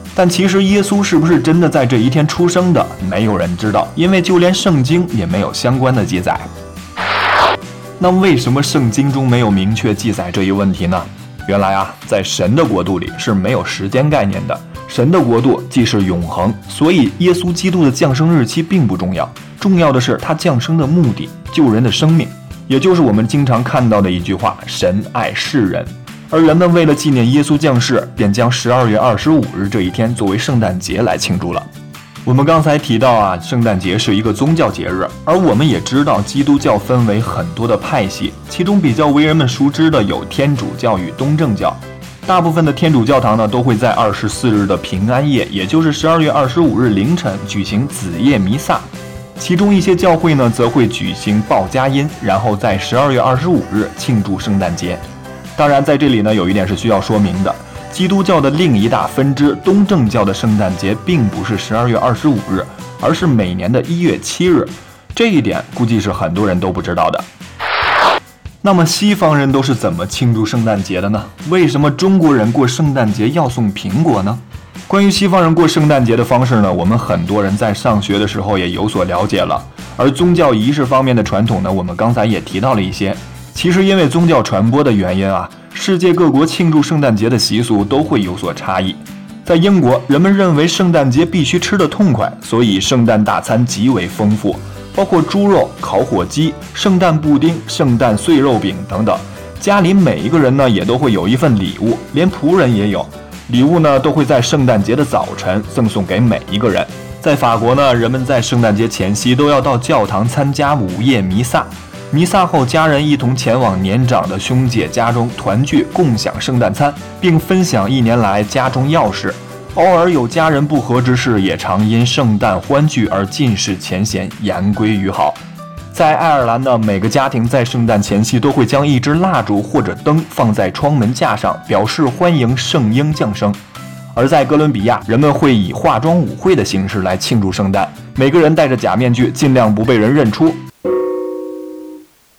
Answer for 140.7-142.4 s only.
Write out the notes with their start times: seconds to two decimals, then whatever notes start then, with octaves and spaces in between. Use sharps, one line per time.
140.85 D#4 F#4 B4 C5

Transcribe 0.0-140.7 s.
但其实耶稣是不是真的在这一天出生的，没有人知道，因为就连圣经也没有相关的记载。那为什么圣经中没有明确记载这一问题呢？原来啊，在神的国度里是没有时间概念的，神的国度既是永恒，所以耶稣基督的降生日期并不重要，重要的是他降生的目的，救人的生命，也就是我们经常看到的一句话：神爱世人。而人们为了纪念耶稣降世，便将十二月二十五日这一天作为圣诞节来庆祝了。我们刚才提到啊，圣诞节是一个宗教节日，而我们也知道，基督教分为很多的派系，其中比较为人们熟知的有天主教与东正教。大部分的天主教堂呢，都会在二十四日的平安夜，也就是十二月二十五日凌晨举行子夜弥撒。其中一些教会呢，则会举行报佳音，然后在十二月二十五日庆祝圣诞节。当然，在这里呢，有一点是需要说明的：基督教的另一大分支东正教的圣诞节，并不是十二月二十五日，而是每年的一月七日。这一点估计是很多人都不知道的。那么，西方人都是怎么庆祝圣诞节的呢？为什么中国人过圣诞节要送苹果呢？关于西方人过圣诞节的方式呢，我们很多人在上学的时候也有所了解了。而宗教仪式方面的传统呢，我们刚才也提到了一些。其实，因为宗教传播的原因啊，世界各国庆祝圣诞节的习俗都会有所差异。在英国，人们认为圣诞节必须吃得痛快，所以圣诞大餐极为丰富，包括猪肉、烤火鸡、圣诞布丁、圣诞碎肉饼等等。家里每一个人呢，也都会有一份礼物，连仆人也有。礼物呢，都会在圣诞节的早晨赠送给每一个人。在法国呢，人们在圣诞节前夕都要到教堂参加午夜弥撒。弥撒后，家人一同前往年长的兄姐家中团聚，共享圣诞餐，并分享一年来家中要事。偶尔有家人不和之事，也常因圣诞欢聚而尽释前嫌，言归于好。在爱尔兰呢，每个家庭在圣诞前夕都会将一支蜡烛或者灯放在窗门架上，表示欢迎圣婴降生。而在哥伦比亚，人们会以化妆舞会的形式来庆祝圣诞，每个人戴着假面具，尽量不被人认出。